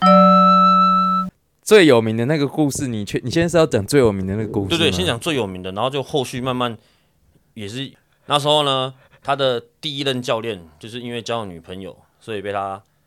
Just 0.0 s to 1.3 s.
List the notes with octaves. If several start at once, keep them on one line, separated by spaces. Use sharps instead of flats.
F#3 D5 E6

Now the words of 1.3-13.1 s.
最有名的那个故事，你确你现在是要讲最有名的那个故事？对对，先讲最有名的，然后就后续慢慢也是那时候呢，他的第一任教练就是因为交了女朋友，所以被他